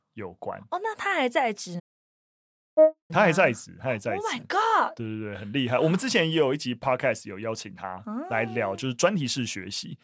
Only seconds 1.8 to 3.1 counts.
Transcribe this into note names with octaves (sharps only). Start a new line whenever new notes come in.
D#4